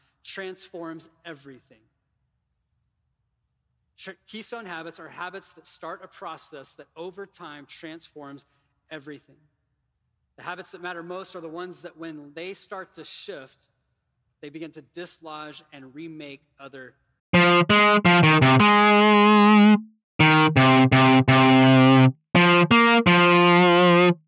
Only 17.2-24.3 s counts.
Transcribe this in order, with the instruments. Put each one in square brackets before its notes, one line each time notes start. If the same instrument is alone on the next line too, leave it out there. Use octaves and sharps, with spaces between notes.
[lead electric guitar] F3
G#3
F3
D#3
C3
G#3
D#3
C3
C3
C3
F3
A#3
F3